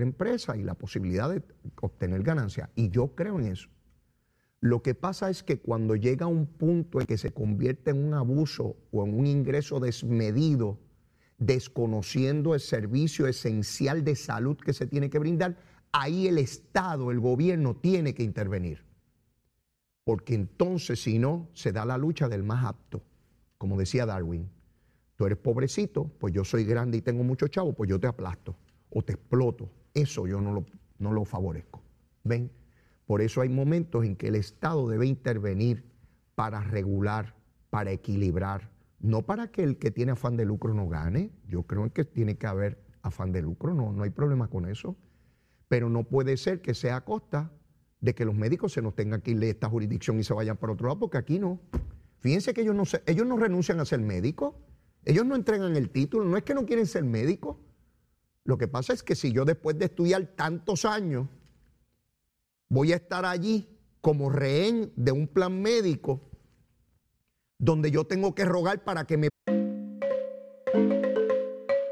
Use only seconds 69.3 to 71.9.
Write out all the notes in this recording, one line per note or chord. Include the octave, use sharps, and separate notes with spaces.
G#3 C#4 E4 C5
C#5
C5
C5
G#3 C4 D#4 A4
C#5
C5
A4
C5
C#5